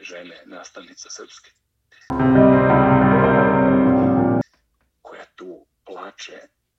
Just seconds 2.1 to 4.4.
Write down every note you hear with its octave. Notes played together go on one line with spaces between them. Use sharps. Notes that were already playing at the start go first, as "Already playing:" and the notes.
Already playing: C#2 C4
C3
G3 D#5
C4
C#2
C3
G3
A#4
C4
C5
C#2 C#5
C3
G3
A#1
A#1
A#2